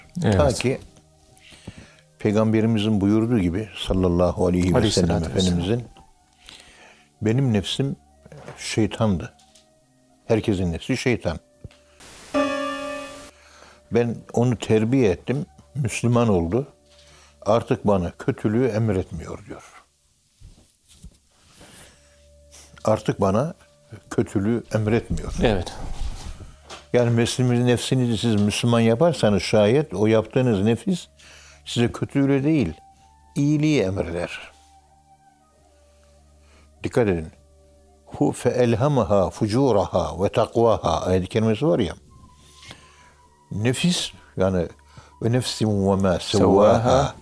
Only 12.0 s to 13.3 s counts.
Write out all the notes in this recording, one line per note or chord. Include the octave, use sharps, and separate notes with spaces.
C#4 D5